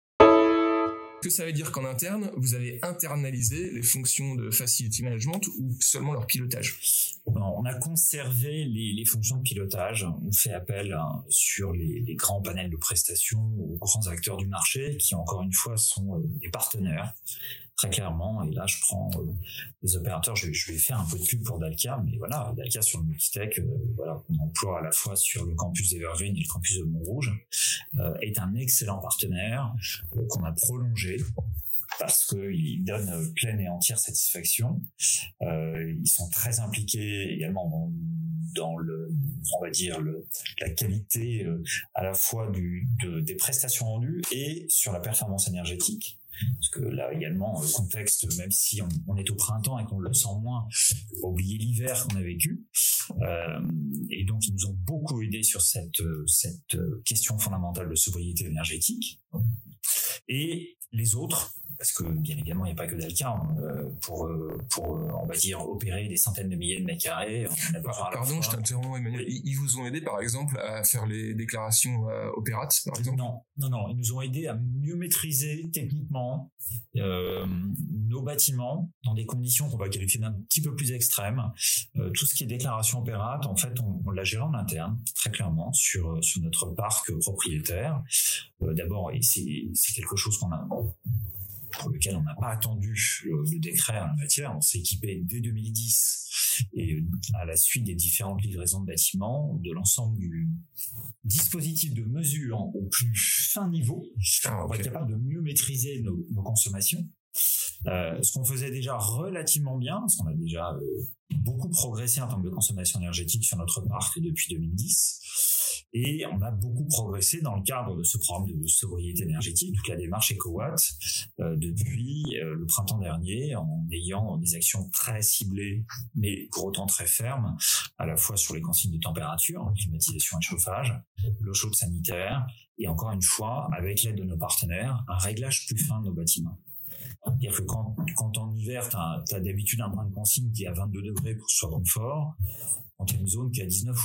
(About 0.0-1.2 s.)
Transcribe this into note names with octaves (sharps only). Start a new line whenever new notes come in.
E4 A4 C#5 D#6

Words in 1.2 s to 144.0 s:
que ça veut dire qu'en interne, vous avez internalisé les fonctions de facility management ou seulement leur pilotage? On a conservé les, fonctions de pilotage. On fait appel hein, sur les, les, grands panels de prestations aux grands acteurs du marché qui, encore une fois, sont euh, des partenaires très clairement. Et là, je prends euh, les opérateurs. Je, je, vais faire un peu de pub pour Dalkia, mais voilà, Dalkia sur le Multitech, euh, voilà, qu'on emploie à la fois sur le campus d'Evergreen et le campus de Montrouge, euh, est un excellent partenaire euh, qu'on a prolongé parce qu'ils donnent pleine et entière satisfaction. Euh, ils sont très impliqués également dans, dans, le, on va dire, le, la qualité à la fois du, de, des prestations rendues et sur la performance énergétique. Parce que là également, le contexte, même si on, est au printemps et qu'on le sent moins, oublier l'hiver qu'on a vécu. Euh, et donc, ils nous ont beaucoup aidé sur cette, cette question fondamentale de sobriété énergétique. Et les autres, parce que bien évidemment il n'y a pas que Dalca hein, euh, pour euh, pour euh, on va dire opérer des centaines de milliers de mètres carrés. Pardon, je t'interromps Emmanuel. Ils vous ont aidé par exemple à faire les déclarations euh, opérates par exemple? Non, non, non. Ils nous ont aidé à mieux maîtriser techniquement nos bâtiments dans des conditions qu'on va qualifier d'un petit peu plus extrêmes. tout ce qui est déclaration opérate, en fait, on, on l'a géré en interne très clairement sur sur notre parc propriétaire. D'abord, et c'est quelque chose qu'on a pour lequel on n'a pas attendu le, décret en matière. On s'est équipé dès 2010 et à la suite des différentes livraisons de bâtiments de l'ensemble du dispositif de mesure au plus fin niveau ah, pour être capable de mieux maîtriser nos, nos consommations. Euh, ce qu'on faisait déjà relativement bien, parce qu'on a déjà euh, beaucoup progressé en termes de consommation énergétique sur notre parc depuis 2010. Et on a beaucoup progressé dans le cadre de ce programme de sobriété énergétique, toute la démarche EcoWatt, euh, depuis euh, le printemps dernier, en ayant des actions très ciblées, mais pour autant très fermes, à la fois sur les consignes de température, climatisation et chauffage, l'eau chaude sanitaire, et encore une fois, avec l'aide de nos partenaires, un réglage plus fin de nos bâtiments. C'est-à-dire que quand, quand en hiver, tu as, d'habitude un brin de consigne qui est à 22 degrés pour que ce soit confort, quand tu as une zone qui est à 19